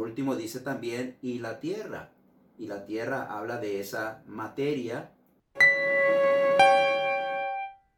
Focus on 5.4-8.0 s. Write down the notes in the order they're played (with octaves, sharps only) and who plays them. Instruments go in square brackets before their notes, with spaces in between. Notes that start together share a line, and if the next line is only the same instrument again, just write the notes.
[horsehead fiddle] C#5 [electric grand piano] B6
[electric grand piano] G5